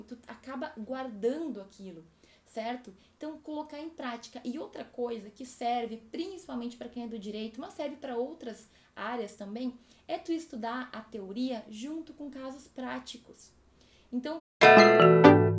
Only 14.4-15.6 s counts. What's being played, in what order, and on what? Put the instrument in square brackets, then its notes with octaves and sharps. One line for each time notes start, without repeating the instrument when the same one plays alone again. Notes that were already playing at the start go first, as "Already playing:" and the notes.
[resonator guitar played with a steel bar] B2 A3 [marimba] D#5 F#5
[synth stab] G#3 E5 C7 [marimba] F4
[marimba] E3 F#4
[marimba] G#2 [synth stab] B3 D4 G4